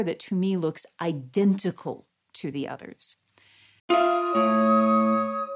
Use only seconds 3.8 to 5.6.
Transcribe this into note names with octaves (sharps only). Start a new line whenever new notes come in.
F4 E5 F5 D#6
A2 C#5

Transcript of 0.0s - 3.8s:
that to me looks identical to the others.